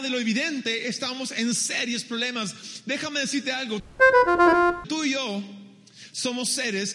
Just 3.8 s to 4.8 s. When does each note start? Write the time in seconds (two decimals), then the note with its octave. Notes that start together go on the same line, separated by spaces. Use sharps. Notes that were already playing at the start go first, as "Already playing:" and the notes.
4.00 C5
4.13 B4
4.27 F4
4.38 F4
4.47 E4
4.52 F4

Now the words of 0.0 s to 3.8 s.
de lo evidente, estamos en serios problemas. Déjame decirte algo,